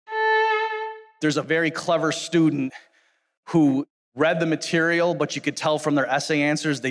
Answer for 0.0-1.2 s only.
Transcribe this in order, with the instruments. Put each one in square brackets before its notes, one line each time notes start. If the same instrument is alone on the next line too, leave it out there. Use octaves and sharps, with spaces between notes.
[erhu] A4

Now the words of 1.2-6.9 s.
there's a very clever student who read the material, but you could tell from their essay answers they